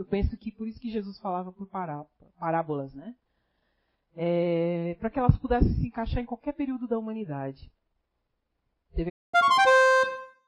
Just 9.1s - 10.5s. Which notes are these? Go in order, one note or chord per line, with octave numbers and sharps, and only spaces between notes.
F5
C#6
C6
G5
C5